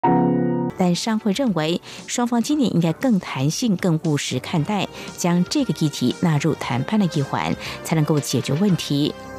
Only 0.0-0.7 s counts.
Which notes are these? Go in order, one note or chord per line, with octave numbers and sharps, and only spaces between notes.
C#3 F3 B3 F#5 A#5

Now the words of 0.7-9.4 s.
但商会认为，双方今年应该更弹性、更务实看待，将这个议题纳入谈判的一环，才能够解决问题。